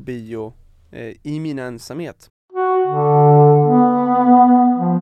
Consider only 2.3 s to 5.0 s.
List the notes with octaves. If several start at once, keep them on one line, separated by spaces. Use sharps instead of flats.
F#4
D3
B3
F3